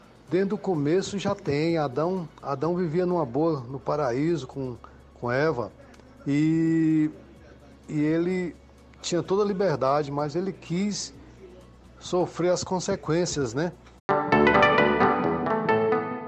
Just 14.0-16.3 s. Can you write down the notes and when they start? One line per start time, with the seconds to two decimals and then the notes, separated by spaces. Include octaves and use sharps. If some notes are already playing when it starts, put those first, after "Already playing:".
14.09 D3 G3
14.32 D2 A4
14.47 B4
14.54 D3 G3 B3
14.63 D5
14.78 D2 B4
15.00 D3 G3 B3
15.24 E2
15.46 E3 A3
15.69 A2 A4
15.92 E3 B3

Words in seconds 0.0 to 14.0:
desde o começo já tem. Adão, Adão vivia numa boa, no paraíso com, com Eva. E, e ele tinha toda a liberdade, mas ele quis sofrer as consequências, né?